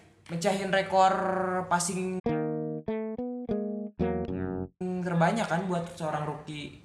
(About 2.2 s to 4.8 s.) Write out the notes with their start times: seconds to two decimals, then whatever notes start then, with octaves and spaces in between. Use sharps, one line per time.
2.26 D#3 A#3
2.88 A3
3.18 B3
3.49 G#3 A#3
3.99 E2 F#3 A#3
4.28 F1 F#2